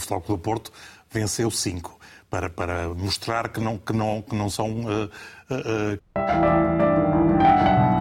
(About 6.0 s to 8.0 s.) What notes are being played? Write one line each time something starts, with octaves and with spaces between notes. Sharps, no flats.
G3 E5
A1 F5
D5 E5
A1
A1
G2 D5 E5
D#3
A1
G2
G5
G3 E5 F#5
B1
E5 F#5
B2